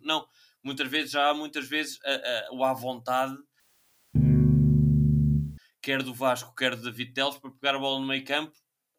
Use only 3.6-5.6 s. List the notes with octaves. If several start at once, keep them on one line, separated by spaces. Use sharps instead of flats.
D2 B2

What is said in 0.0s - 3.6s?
Não, muitas vezes já há muitas vezes a, a, o à vontade,